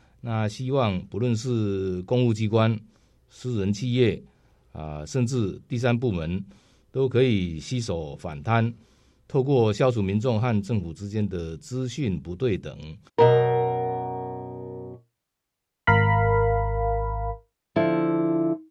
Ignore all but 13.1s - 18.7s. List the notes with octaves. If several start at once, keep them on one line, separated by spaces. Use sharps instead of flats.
F#2 B2 A#4
G#1 A#4 F5 B5
D3 F3 E4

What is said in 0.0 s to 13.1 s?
那希望不论是公务机关、私人企业啊，甚至第三部门，都可以携手反贪，透过消除民众和政府之间的资讯不对等，